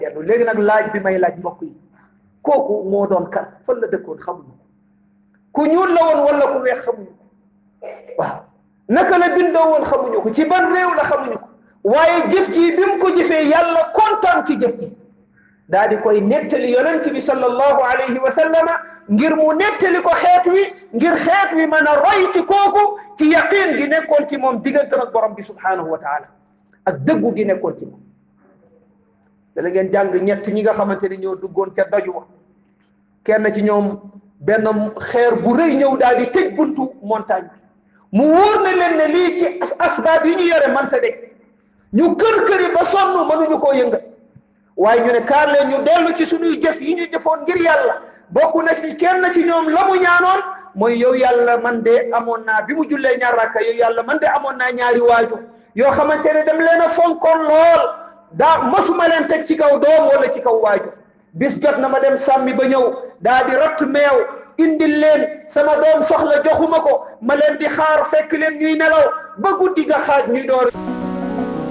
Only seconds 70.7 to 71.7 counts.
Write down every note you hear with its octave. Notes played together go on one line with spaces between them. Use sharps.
F#3 D#4
B3
F#3 C#4
C#4
B3
A3 C#4
B3
D#3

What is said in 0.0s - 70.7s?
dellu. Léegi nag laaj bi may laaj mbokk yi kooku moo doon kan? Fan la dëkkoon? Xamuñu. Ko ku ñuul la woon wala ku weex xamuñu. Ko waaw. Naka la bindoo woon xamuñu ko. Ci ban réew la xamuñu ko. Waaye jëf ji bi mu ko jëfee ci jëf ji. Koy nettali yonent bi sallallahu alayhi wa sallama ngir mu nettali ko xeet wi ngir xeet wi mën a roy ci kooku ci yaqin gi nekkoon ci moom diggante ak borom bi subhaanahu wa taala ak dëggu gi nekkoon ci moom. Dala ngeen jàng ñett ñi nga xamante ni ñoo duggoon ca doju wa. Kenn ci ñoom benn xeer bu rëy ñëw daal di tëj buntu montagne bi. Mu wóor na leen ne lii ci asbaab yi ñu yore manta de ñu kër këri ba sonn mënuñu koo yëngal. Waaye ñu ne kaar leen ñu dellu ci suñuy jëf yi ñu jëfoon ngir yàlla. Bokk na ci kenn ci ñoom la mu ñaanoon mooy yow yàlla man de amoon naa bi mu jullee ñaar rakka yow yàlla man de amoon naa ñaari waaju yoo xamante ne dem leen a fonkoon lool daa masuma leen teg ci kaw doom wala ci kaw waaju bis jot na ma dem sàmmi ba ñëw daa di ratt meew indil leen sama doom soxla joxuma ko ma leen di xaar fekk leen ñuy nelaw ba guddi ga xaaj ñuy door